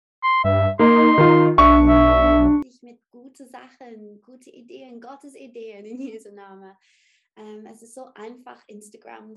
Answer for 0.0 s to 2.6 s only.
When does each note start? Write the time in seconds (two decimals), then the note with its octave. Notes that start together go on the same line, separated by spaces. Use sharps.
0.23 C6
0.44 G2 E5
0.79 A#3 D#4 C6
1.18 D#3 F4
1.58 B1 D4 E5 C#6
1.88 E5